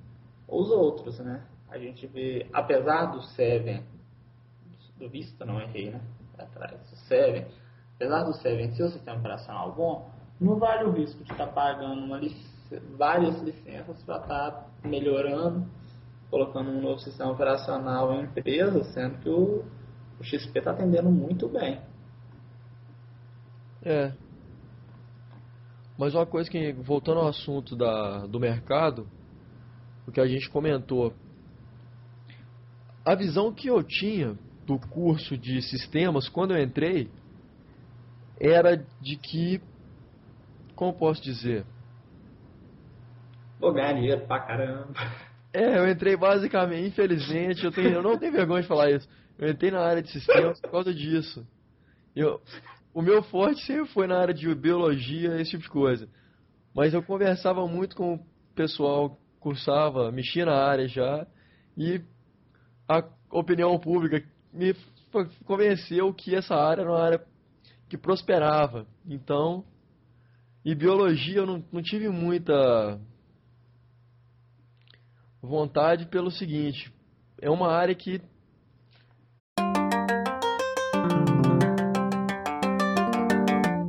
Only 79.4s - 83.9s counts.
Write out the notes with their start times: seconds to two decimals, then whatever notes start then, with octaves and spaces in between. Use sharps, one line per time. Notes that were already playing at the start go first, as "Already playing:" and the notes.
79.58 G3 F4
79.75 D4
79.92 A#3
80.08 A#3
80.26 C4
80.42 A#4
80.59 C5
80.77 C5
80.93 G3 D4
81.04 F3
81.10 D4
81.16 D3
81.26 C3 D4
81.39 C3
81.44 D4
81.50 F3
81.61 F3 G3
81.78 F3
81.95 C4
82.12 C4
82.29 G3
82.46 D3
82.62 G3 C4
82.80 D5
82.96 G3 F4
83.07 A#3
83.13 D3
83.19 A#3
83.30 G3 D4
83.48 D3
83.64 F3 D4